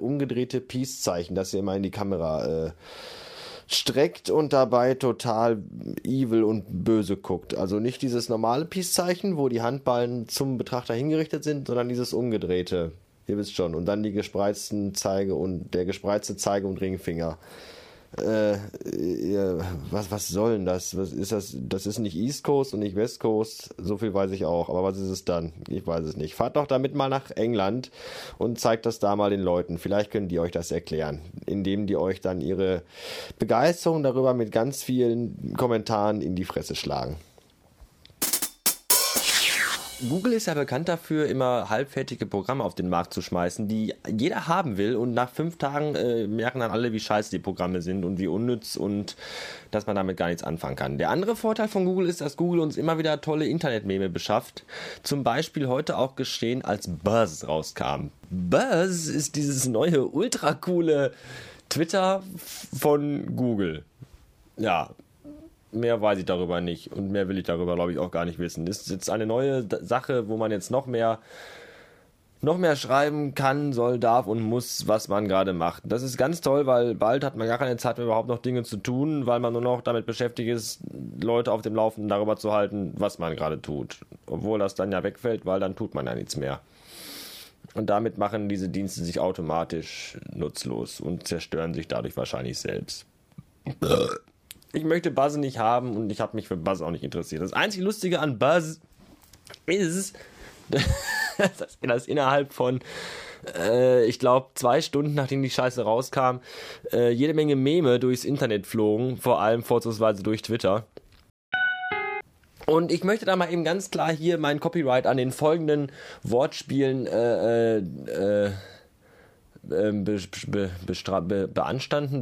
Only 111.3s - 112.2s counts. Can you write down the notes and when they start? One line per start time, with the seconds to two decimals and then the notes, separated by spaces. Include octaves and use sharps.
111.54 F#5
111.92 G4 G#4